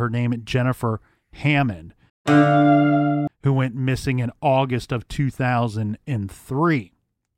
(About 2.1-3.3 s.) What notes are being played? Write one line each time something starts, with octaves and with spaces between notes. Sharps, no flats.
D3 F5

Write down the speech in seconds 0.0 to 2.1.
Her name Jennifer Hammond,